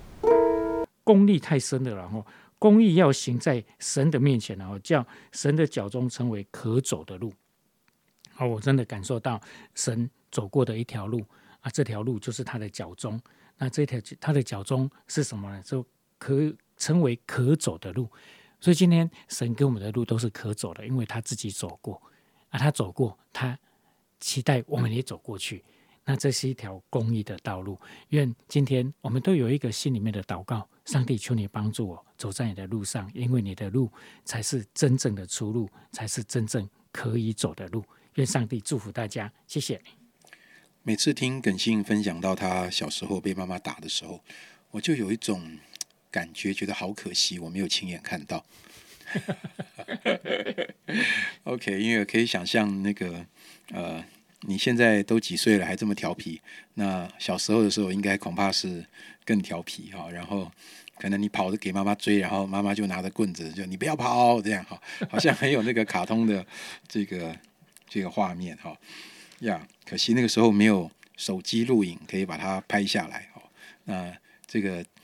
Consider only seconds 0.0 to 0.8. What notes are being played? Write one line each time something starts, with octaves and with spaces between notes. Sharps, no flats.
E4 A4 A#4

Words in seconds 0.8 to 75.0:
功力太深了。然后公益要行在神的面前，然后叫神的脚中成为可走的路。哦，我真的感受到神走过的一条路。啊，这条路就是他的脚中。那这条他的脚中是什么呢？就可称为可走的路。所以今天神给我们的路都是可走的，因为他自己走过。啊，他走过，他期待我们也走过去。那这是一条公益的道路。愿今天我们都有一个心里面的祷告：上帝，求你帮助我走在你的路上，因为你的路才是真正的出路，才是真正可以走的路。愿上帝祝福大家，谢谢。每次听耿信分享到他小时候被妈妈打的时候，我就有一种感觉，觉得好可惜，我没有亲眼看到。OK，因为可以想象那个 呃你现在都几岁了，还这么调皮？那小时候的时候，应该恐怕是更调皮哈。然后可能你跑着给妈妈追，然后妈妈就拿着棍子，就你不要跑，这样哈，好像很有那个卡通的这个这个画面哈。呀，可惜那个时候没有手机录影，可以把它拍下来哈。那这个